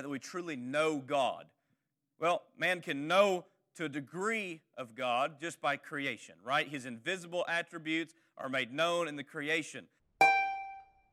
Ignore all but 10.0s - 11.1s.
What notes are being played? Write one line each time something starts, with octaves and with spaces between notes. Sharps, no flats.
G5